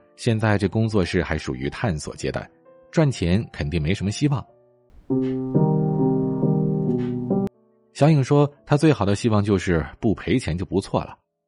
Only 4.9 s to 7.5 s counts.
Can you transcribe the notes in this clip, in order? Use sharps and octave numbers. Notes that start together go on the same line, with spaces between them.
C3
D#3 G3
C3
D#3 G3
B2
G3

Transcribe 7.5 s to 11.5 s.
小颖说：“她最好的希望就是不赔钱就不错了。